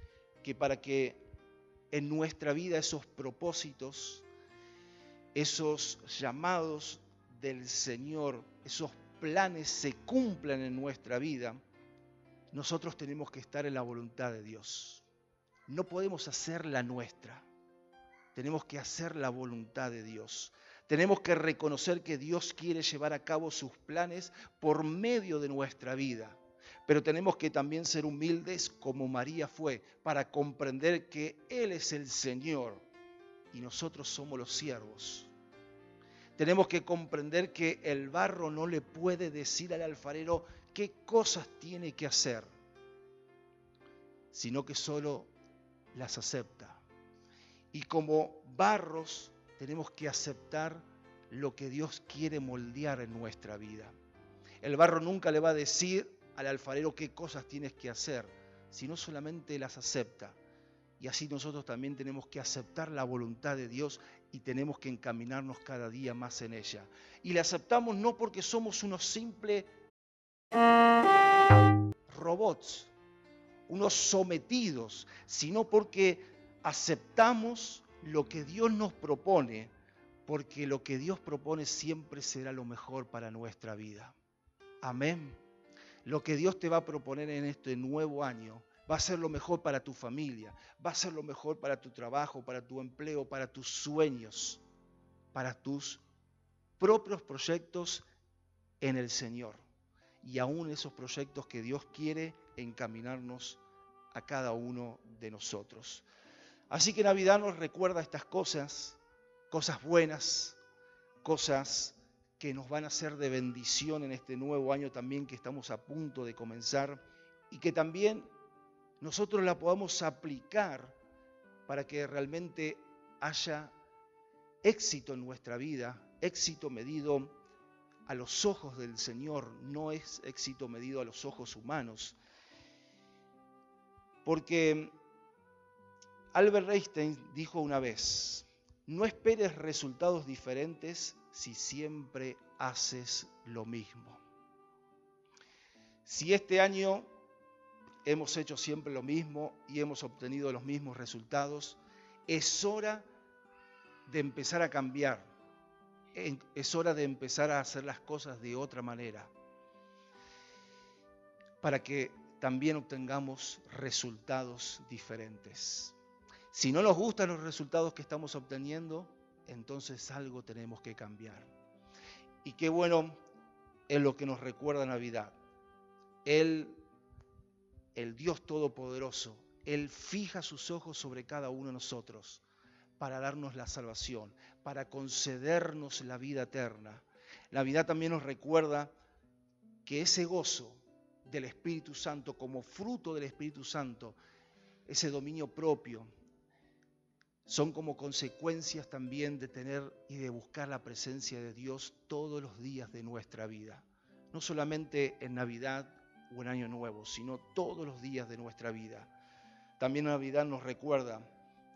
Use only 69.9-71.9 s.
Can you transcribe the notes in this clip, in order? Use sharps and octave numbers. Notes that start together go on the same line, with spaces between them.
A#3
G4
G#2